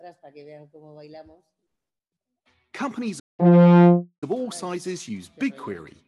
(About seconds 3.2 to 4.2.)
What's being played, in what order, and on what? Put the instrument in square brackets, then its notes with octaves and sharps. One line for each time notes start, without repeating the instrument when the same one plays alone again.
[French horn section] F3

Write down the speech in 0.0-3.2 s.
atrás para que vean cómo bailamos. Companies